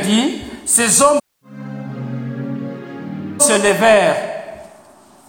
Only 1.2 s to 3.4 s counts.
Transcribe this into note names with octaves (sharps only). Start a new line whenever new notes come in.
C#3 G#3 C4 C5
C3 F3 A#3 C#4 G#4
C#3 G3 A#3 C#4
A#2 F3 A#3 C#4 G#4
G2 D#3 G3 A#3